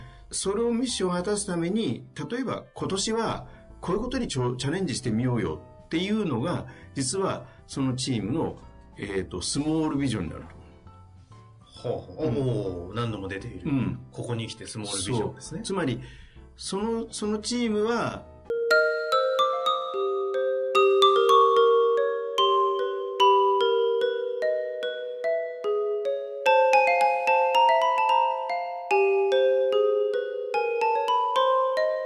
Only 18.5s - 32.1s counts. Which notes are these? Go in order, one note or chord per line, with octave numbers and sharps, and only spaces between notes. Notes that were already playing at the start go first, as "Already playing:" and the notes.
Already playing: A#4
D#5 F6
C5 E6
D6
F5
D#6
G4
C5
G4 D#6
D6
A#4
C#6
A#4
C#5
G4 C6
B4
G4 B5
A#4
B4
D#5
B4
E5
G#4
C#5
C5 A5
G#5
F5
G#5
C5 A5
A#5
E5
B5
A5
C5 A#5
F5
G4 G#5
C5
G#4
B4
A#4 G#5
A5
C#5
B5
C5 C6
D#5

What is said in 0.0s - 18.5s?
それをミッションを果たすために、例えば今年はこういうことにチャレンジしてみようよっていうのが、実はそのチームの、えっ、と、スモールビジョンになると。ほうほう。おー何度も出ている。うんここに来てスモールビジョンですね。つまり、その、そのチームは